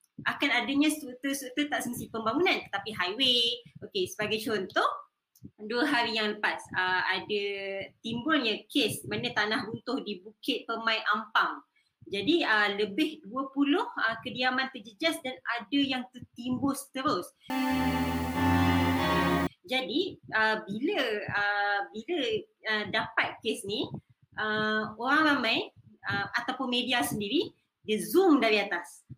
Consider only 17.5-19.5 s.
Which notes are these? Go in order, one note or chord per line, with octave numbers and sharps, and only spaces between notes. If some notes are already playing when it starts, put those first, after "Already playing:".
Already playing: C4 D4
E2 B2
F#2 C#3 F3 C4 D4
E2 C#3 F3 C#4 D#4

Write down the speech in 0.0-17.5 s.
akan adanya struktur-struktur tak semesti pembangunan tetapi highway. Okey, sebagai contoh dua hari yang lepas uh, ada timbulnya kes mana tanah runtuh di Bukit Permai Ampang. Jadi uh, lebih 20 uh, kediaman terjejas dan ada yang tertimbus terus.